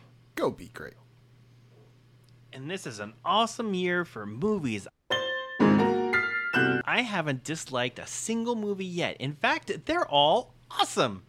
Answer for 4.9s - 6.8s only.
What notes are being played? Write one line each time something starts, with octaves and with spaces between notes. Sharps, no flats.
C5 A6 G7
E1 C#2 G#2 D#3 C4 G#4
A#3 F#4 A#4 A#5
F6 A6 B6 C7
G1 C3 F#4 F#6 G6 E7